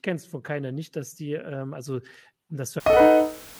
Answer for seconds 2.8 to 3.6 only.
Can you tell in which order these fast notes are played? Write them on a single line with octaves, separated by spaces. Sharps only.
D#5 A4 F#5 B4 D#4